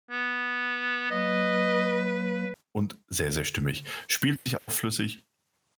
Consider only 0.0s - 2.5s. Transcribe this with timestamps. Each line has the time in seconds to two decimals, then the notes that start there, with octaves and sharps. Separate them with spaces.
0.11 B3
1.11 F#3 A#3 B4 D#5